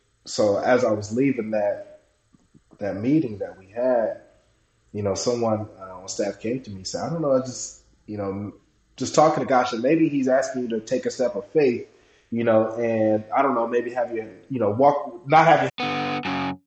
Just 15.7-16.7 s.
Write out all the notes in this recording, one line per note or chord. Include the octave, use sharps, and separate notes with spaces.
D3 B3
F#2 C#3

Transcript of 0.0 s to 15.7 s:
So as I was leaving that, that meeting that we had, you know, someone uh, on staff came to me and said, I don't know, I just, you know, just talking to God, and maybe he's asking you to take a step of faith you know, and I don't know, maybe have you, you know, walk, not have your